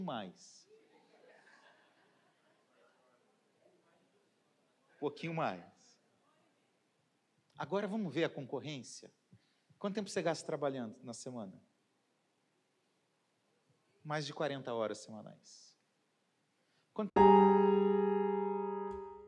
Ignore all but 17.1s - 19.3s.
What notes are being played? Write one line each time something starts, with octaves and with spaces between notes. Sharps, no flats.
G3 G#4 A#5